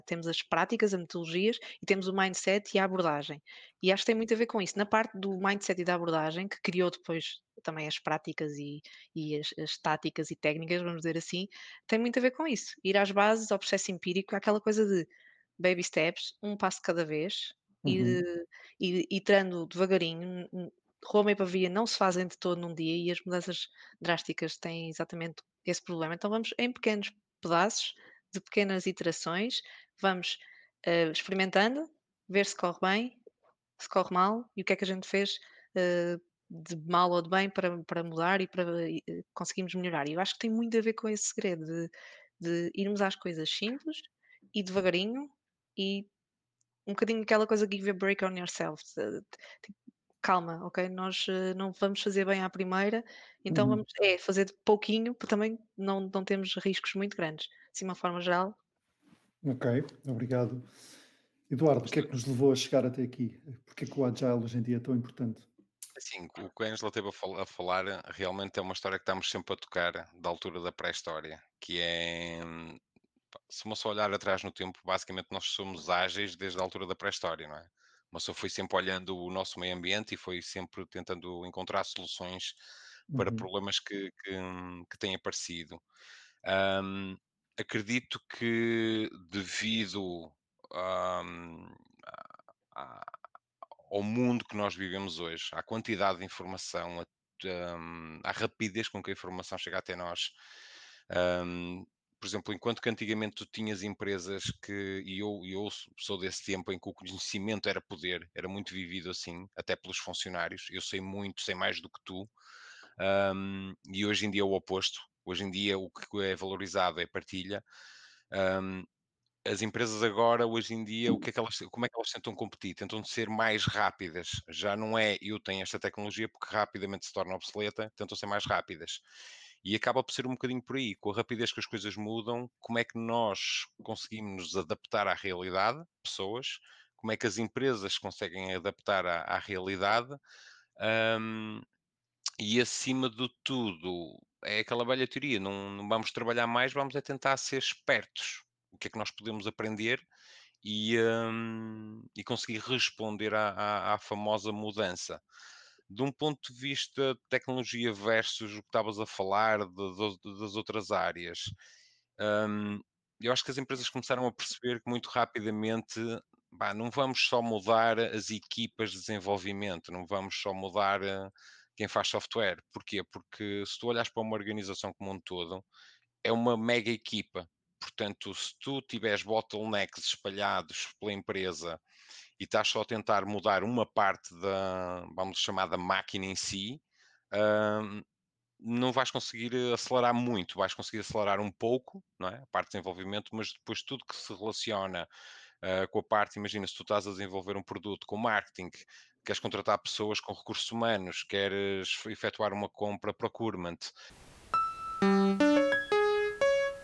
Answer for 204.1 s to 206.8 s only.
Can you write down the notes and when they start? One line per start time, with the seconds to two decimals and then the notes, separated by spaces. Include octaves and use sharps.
204.54 E6
205.02 G3
205.40 D4
205.56 C#5
205.72 G#6
205.92 G#4
206.41 C#5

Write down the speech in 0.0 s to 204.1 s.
Temos as práticas, as metodologias e temos o mindset e a abordagem. E acho que tem muito a ver com isso. Na parte do mindset e da abordagem, que criou depois também as práticas e, e as, as táticas e técnicas, vamos dizer assim, tem muito a ver com isso. Ir às bases, ao processo empírico, aquela coisa de baby steps, um passo cada vez, Uhum. ir, ir, ir trando devagarinho. Roma e Pavia não se fazem de todo num dia e as mudanças drásticas têm exatamente esse problema. Então vamos em pequenos pedaços, de pequenas iterações, vamos eh, experimentando, ver se corre bem, se corre mal e o que é que a gente fez eh, de mal ou de bem para, para mudar e para eh, conseguirmos melhorar. E eu acho que tem muito a ver com esse segredo de, de irmos às coisas simples e devagarinho e um bocadinho aquela coisa give a break on yourself. de- tipo, calma, ok? Nós eh, não vamos fazer bem à primeira, então Uhum. vamos é, fazer de pouquinho, porque também não, não temos riscos muito grandes. Assim, de uma forma geral, Ok, obrigado. Eduardo, o que é que nos levou a chegar até aqui? Porquê que o Agile hoje em dia é tão importante? Assim, o que a Angela teve a, fal- a falar realmente é uma história que estamos sempre a tocar da altura da pré-história, que é hum, se uma só olhar atrás no tempo, basicamente nós somos ágeis desde a altura da pré-história, não é? Uma só foi sempre olhando o nosso meio ambiente e foi sempre tentando encontrar soluções para uhum. problemas que, que, que têm aparecido. Um, acredito que devido um, a, ao mundo que nós vivemos hoje, à quantidade de informação, um, à rapidez com que a informação chega até nós. Um, por exemplo, enquanto que antigamente tu tinhas empresas que, e eu, eu sou desse tempo em que o conhecimento era poder, era muito vivido assim, até pelos funcionários, eu sei muito, sei mais do que tu, um, e hoje em dia é o oposto, hoje em dia o que é valorizado é partilha, um, as empresas agora, hoje em dia, o que é que elas, como é que elas tentam competir? Tentam ser mais rápidas. Já não é eu tenho esta tecnologia porque rapidamente se torna obsoleta, tentam ser mais rápidas. E acaba por ser um bocadinho por aí, com a rapidez que as coisas mudam, como é que nós conseguimos nos adaptar à realidade, pessoas, como é que as empresas conseguem adaptar à, à realidade, um, e acima de tudo, é aquela velha teoria, não, não vamos trabalhar mais, vamos é tentar ser espertos o que é que nós podemos aprender e, um, e conseguir responder à, à, à, famosa mudança. De um ponto de vista de tecnologia versus o que estavas a falar de, de, das outras áreas, um, eu acho que as empresas começaram a perceber que muito rapidamente bah, não vamos só mudar as equipas de desenvolvimento, não vamos só mudar quem faz software. Porquê? Porque se tu olhas para uma organização como um todo, é uma mega equipa Portanto, se tu tiveres bottlenecks espalhados pela empresa e estás só a tentar mudar uma parte da, vamos chamar da máquina em si, uh, não vais conseguir acelerar muito, vais conseguir acelerar um pouco, não é? A parte de desenvolvimento, mas depois tudo que se relaciona uh, com a parte, imagina se tu estás a desenvolver um produto com marketing, queres contratar pessoas com recursos humanos, queres efetuar uma compra procurement,